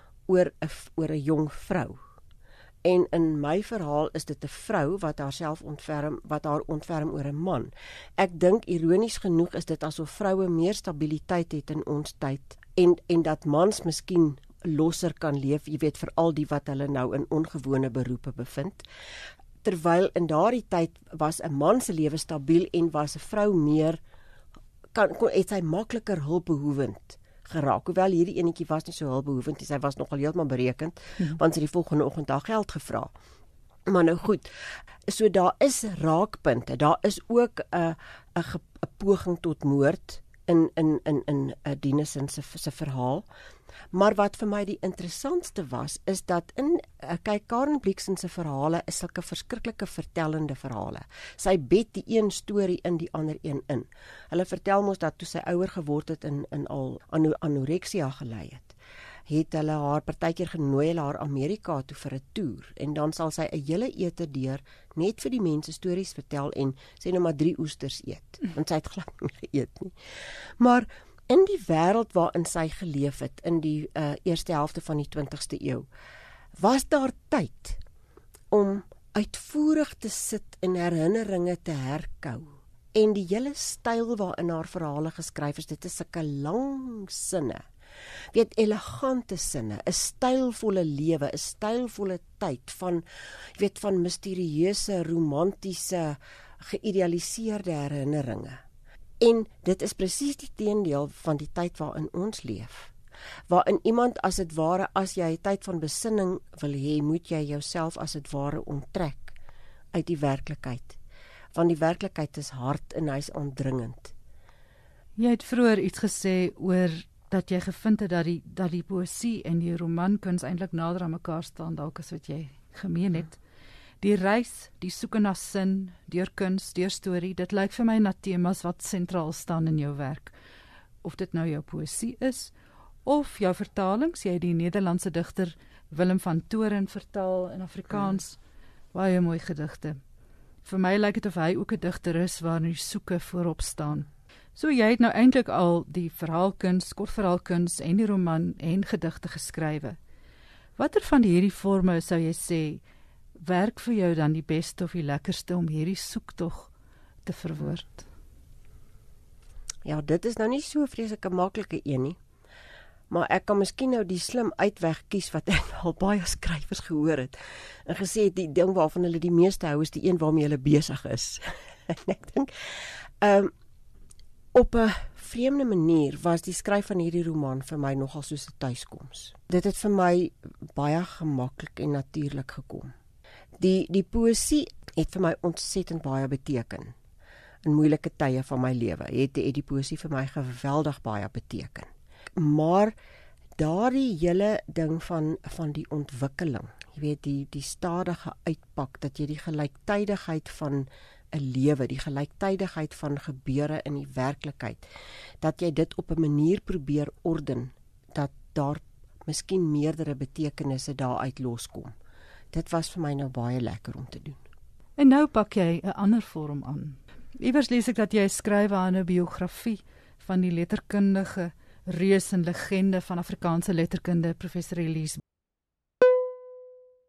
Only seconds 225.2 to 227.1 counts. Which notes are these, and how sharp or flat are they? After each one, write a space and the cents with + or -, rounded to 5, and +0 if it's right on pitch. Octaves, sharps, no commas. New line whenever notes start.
B4 +35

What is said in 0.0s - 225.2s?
oor 'n oor 'n jong vrou. En in my verhaal is dit 'n vrou wat haarself ontferm wat haar ontferm oor 'n man. Ek dink ironies genoeg is dit asof vroue meer stabiliteit het in ons tyd en en dat mans miskien losser kan leef, jy weet vir al die wat hulle nou in ongewone beroepe bevind. Terwyl in daardie tyd was 'n man se lewe stabiel en was 'n vrou meer kan kon het sy makliker hulpbehoevend geraak. Hoewel hierdie enetjie was nie so hulpbehoevend nie, sy was nogal heeltemal berekend hmm. want sy het die volgende oggend daar geld gevra. Maar nou goed. So daar is raakpunte. Daar is ook 'n 'n 'n poging tot moord in in in in 'n uh, Dinesen se se verhaal. Maar wat vir my die interessantste was is dat in uh, kyk Karen Blixen se verhale is sulke verskriklike vertellende verhale. Sy bed die een storie in die ander een in. Hulle vertel mos dat toe sy ouer geword het in in al anoreksia gelei het het hulle haar partykeer genooi hulle haar Amerika toe vir 'n toer en dan sal sy 'n hele ete deur net vir die mense stories vertel en sê nou maar drie oesters eet want sy het glad nie geëet nie. Maar in die wêreld waarin sy geleef het in die uh, eerste helfte van die 20ste eeu was daar tyd om uitvoerig te sit en herinneringe te herkou en die hele styl waarin haar verhale geskryf is dit is sulke lang sinne weet elegante sinne, 'n stylvolle lewe, 'n stylvolle tyd van weet van misterieuse, romantiese, geïdealiseerde herinneringe. En dit is presies die teendeel van die tyd waarin ons leef. Waarin iemand as dit ware as jy tyd van besinning wil hê, moet jy jouself as dit ware onttrek uit die werklikheid. Want die werklikheid is hard en hy's aandringend. Jy het vroeër iets gesê oor dat jy gevind het dat die dat die poesie en die romankuns eintlik nader aan mekaar staan dalk as wat jy gemeen het. Die reis, die soeke na sin, deur kuns, deur storie, dit lyk vir my na temas wat sentraal staan in jou werk. Of dit nou jou poesie is of jou vertalings, jy het die Nederlandse digter Willem van Toren vertaal in Afrikaans. Baie mooi gedigte. Vir my lyk dit of hy ook 'n digter is waarin die soeke voorop staan. So jy het nou eintlik al die verhaalkuns, kortverhaalkuns en die roman en gedigte geskrywe. Watter van hierdie forme sou jy sê werk vir jou dan die beste of die lekkerste om hierdie soektog te verwoord? Ja, dit is nou nie so vreeslike maklike een nie. Maar ek kan miskien nou die slim uitweg kies wat ek al baie skrywers gehoor het en gesê het die ding waarvan hulle die meeste hou is die een waarmee hulle besig is. ek dink ehm um, Op 'n vreemde manier was die skryf van hierdie roman vir my nogal soos 'n tuiskoms. Dit het vir my baie gemaklik en natuurlik gekom. Die die poesie het vir my ontsettend baie beteken. In moeilike tye van my lewe het, het die poesie vir my geweldig baie beteken. Maar daardie hele ding van van die ontwikkeling, jy weet die die stadige uitpak dat jy die gelyktydigheid van 'n lewe, die gelyktydigheid van gebeure in die werklikheid, dat jy dit op 'n manier probeer orden dat daar miskien meerdere betekenisse daaruit loskom. Dit was vir my nou baie lekker om te doen. En nou pak jy 'n ander vorm aan. Iewers lees ek dat jy skryf aan 'n biografie van die letterkundige reus en legende van Afrikaanse letterkunde professor Elise